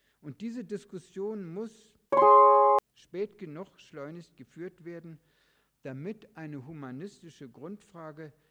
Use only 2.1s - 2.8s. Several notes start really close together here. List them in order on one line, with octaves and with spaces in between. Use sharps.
C#5 C6 G#4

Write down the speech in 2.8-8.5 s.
spät genug schleunigst geführt werden, damit eine humanistische Grundfrage